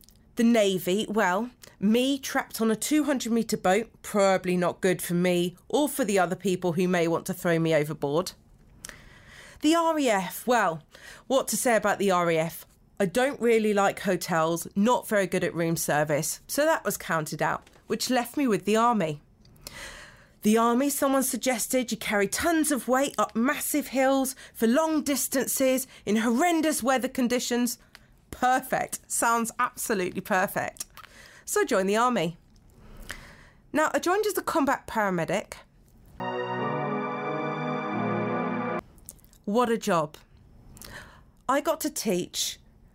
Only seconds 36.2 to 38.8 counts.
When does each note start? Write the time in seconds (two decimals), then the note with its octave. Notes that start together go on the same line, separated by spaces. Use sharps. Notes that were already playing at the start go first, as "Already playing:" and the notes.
Already playing: B2 F#3 B3 A#5
36.58 D3 G#3 B3 D6
37.25 D#3 G#3 B3
37.92 A#2 F3 G#3 B3